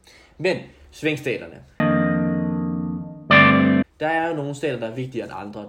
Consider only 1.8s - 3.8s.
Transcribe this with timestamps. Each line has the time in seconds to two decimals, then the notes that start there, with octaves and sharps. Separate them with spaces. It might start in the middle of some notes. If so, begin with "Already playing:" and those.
Already playing: F2 D#3 A#3 D4 D#5
3.30 G2 D3 A3 C4 D5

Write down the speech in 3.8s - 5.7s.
der er jo nogle stater, der er vigtigere end andre.